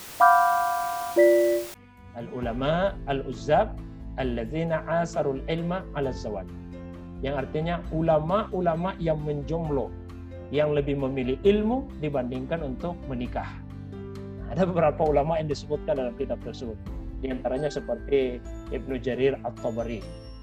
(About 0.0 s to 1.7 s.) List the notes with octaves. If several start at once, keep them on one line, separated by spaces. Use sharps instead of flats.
F5 F#5 B5 D6 F6 G6
F4 D5 B6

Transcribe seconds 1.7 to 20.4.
Al Ulama Al Uzzab Alladzina Asarul Ilma Ala Zawaj. Yang artinya ulama-ulama yang menjomblo yang lebih memilih ilmu dibandingkan untuk menikah. Ada beberapa ulama yang disebutkan dalam kitab tersebut. Di antaranya seperti Ibnu Jarir At-Tabari.